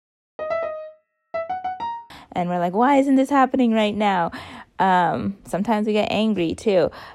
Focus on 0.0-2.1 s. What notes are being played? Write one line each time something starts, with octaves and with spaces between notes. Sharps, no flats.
D#5
E5
D#5
E5
F#5
F#5
A#5